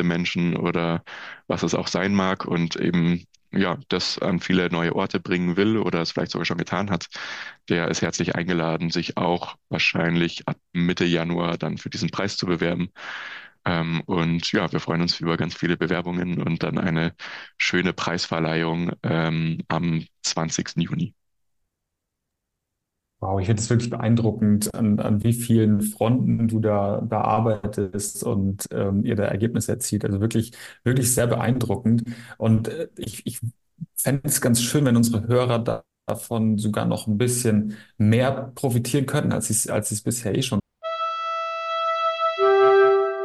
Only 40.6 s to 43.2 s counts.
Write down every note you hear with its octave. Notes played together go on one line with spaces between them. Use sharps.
E5
G4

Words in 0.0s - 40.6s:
Menschen oder was es auch sein mag und eben ja, das an viele neue Orte bringen will oder es vielleicht sogar schon getan hat, der ist herzlich eingeladen, sich auch wahrscheinlich ab Mitte Januar dann für diesen Preis zu bewerben. Ähm, und ja, wir freuen uns über ganz viele Bewerbungen und dann eine schöne Preisverleihung ähm, am 20. Juni. Wow, ich finde es wirklich beeindruckend, an, an wie vielen Fronten du da, da arbeitest und ähm, ihr da Ergebnisse erzielt. Also wirklich, wirklich sehr beeindruckend. Und äh, ich, ich fände es ganz schön, wenn unsere Hörer da, davon sogar noch ein bisschen mehr profitieren könnten, als sie als es bisher eh schon